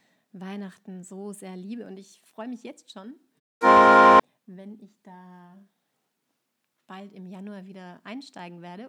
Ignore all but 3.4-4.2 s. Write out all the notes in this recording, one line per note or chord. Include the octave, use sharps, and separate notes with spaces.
G#3 C4 F4 A#4